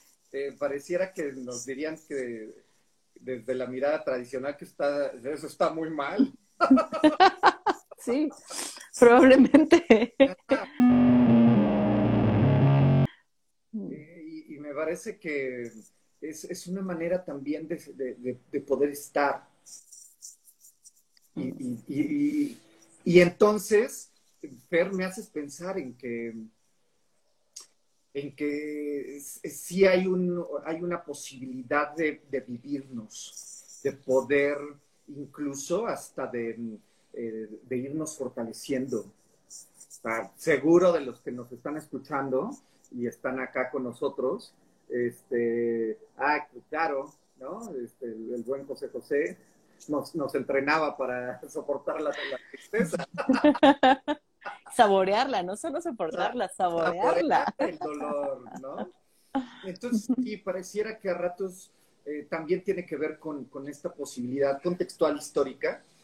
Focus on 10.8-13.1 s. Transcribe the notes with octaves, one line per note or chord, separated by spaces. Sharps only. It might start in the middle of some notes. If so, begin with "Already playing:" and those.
Already playing: B3
F#1
B2
B2 A#3
B2
G#3
B1
A#1
A#1
G#2
C#3
C#3
F#1